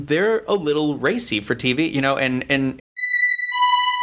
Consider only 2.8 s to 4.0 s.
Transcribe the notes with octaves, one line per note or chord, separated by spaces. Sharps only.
B6
B5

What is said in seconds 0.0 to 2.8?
they're a little racy for TV, you know, and, and